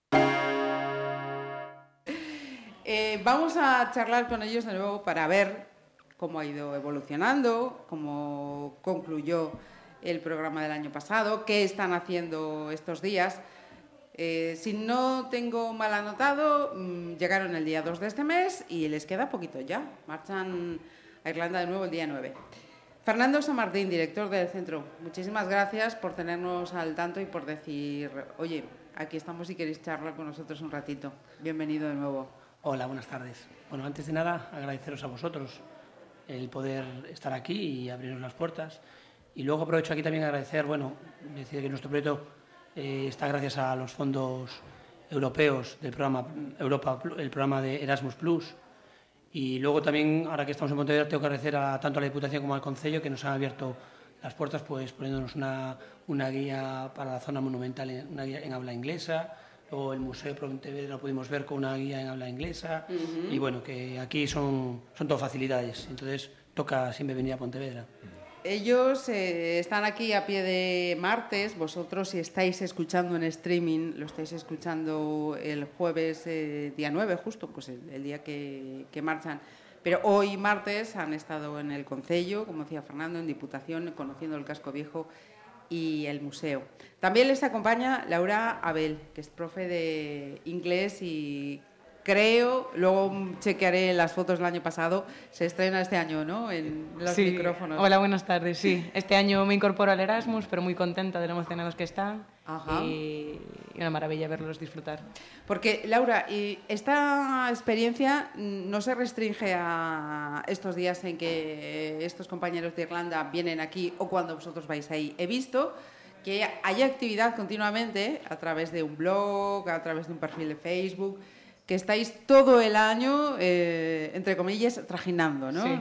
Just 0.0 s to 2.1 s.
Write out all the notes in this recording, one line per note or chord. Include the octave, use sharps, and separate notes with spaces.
C#3 D#4 F4 G5 C7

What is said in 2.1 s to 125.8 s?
Eh, vamos a charlar con ellos de nuevo para ver cómo ha ido evolucionando, cómo concluyó el programa del año pasado, qué están haciendo estos días. Eh, si no tengo mal anotado, mm, llegaron el día 2 de este mes y les queda poquito ya. Marchan a Irlanda de nuevo el día 9. Fernando Samartín, director del centro, muchísimas gracias por tenernos al tanto y por decir, oye, aquí estamos si queréis charlar con nosotros un ratito. Bienvenido de nuevo. Hola, buenas tardes. Bueno, antes de nada, agradeceros a vosotros el poder estar aquí y abrirnos las puertas. Y luego aprovecho aquí también agradecer, bueno, decir que nuestro proyecto eh, está gracias a los fondos europeos del programa Europa, el programa de Erasmus Plus. Y luego también, ahora que estamos en Pontevedra, tengo que agradecer a, tanto a la Diputación como al Concello que nos han abierto las puertas, pues poniéndonos una, una guía para la zona monumental, en- una guía en habla inglesa. Luego el Museo de Pontevedra lo pudimos ver con una guía en habla inglesa. Y bueno, que aquí son, son todo facilidades. Entonces toca siempre venir a Pontevedra. Ellos eh, están aquí a pie de martes. Vosotros, si estáis escuchando en streaming, lo estáis escuchando el jueves, eh, día 9, justo, pues el, el día que, que marchan. Pero hoy, martes, han estado en el Concello, como decía Fernando, en Diputación, conociendo el casco viejo y el museo. También les acompaña Laura Abel, que es profe de inglés y creo, luego chequearé las fotos del año pasado, se estrena este año, ¿no? En los Sí. micrófonos. Hola, buenas tardes. Sí, este año me incorporo al Erasmus, pero muy contenta de lo emocionados que están. Ajá. Y, una maravilla verlos disfrutar. Porque, Laura, y esta experiencia no se restringe a estos días en que estos compañeros de Irlanda vienen aquí o cuando vosotros vais ahí. He visto que hay actividad continuamente a través de un blog, a través de un perfil de Facebook, que estáis todo el año, eh, entre comillas, trajinando, ¿no? Sí.